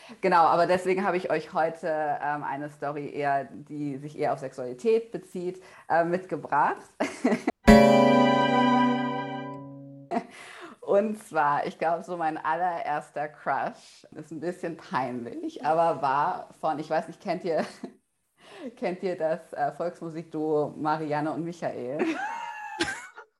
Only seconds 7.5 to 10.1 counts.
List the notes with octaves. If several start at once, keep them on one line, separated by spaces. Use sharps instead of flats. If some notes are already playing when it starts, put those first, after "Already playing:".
C#3 A3 B3 G4 D5 E5 G5 B5